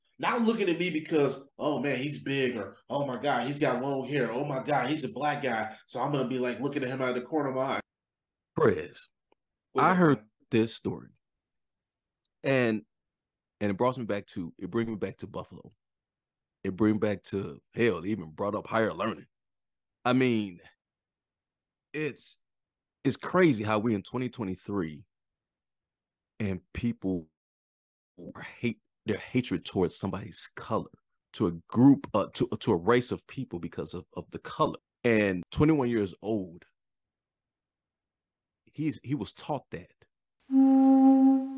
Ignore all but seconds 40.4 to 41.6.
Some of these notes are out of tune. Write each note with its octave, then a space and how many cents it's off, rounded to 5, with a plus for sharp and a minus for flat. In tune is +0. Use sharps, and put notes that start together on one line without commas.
C4 +35